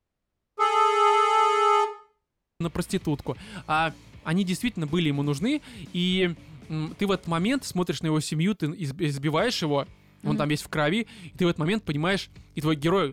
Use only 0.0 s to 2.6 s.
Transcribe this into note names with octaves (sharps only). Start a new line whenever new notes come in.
G#4 A4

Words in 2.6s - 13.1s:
на проститутку, а они действительно были ему нужны, и ты в этот момент смотришь на его семью, ты изб- избиваешь его, он Мгм. там весь в крови, и ты в этот момент понимаешь, и твой герой